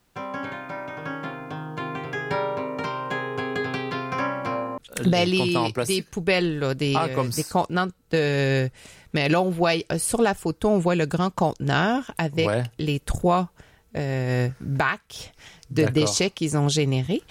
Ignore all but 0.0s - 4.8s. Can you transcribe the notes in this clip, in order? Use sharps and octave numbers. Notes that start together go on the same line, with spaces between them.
G3 C4
C#4
C3 D#4
F4
G3 D#4
D#4
D#3
C#4
C3 F4
D#3
C3 F4
G4
C3
G#4
G3 A#4
C3
A#4
C3 C5
C3 G#4
C3 G#4
G#4
C3
G4
C3 F4
C4
G3 C#4
A#2 C4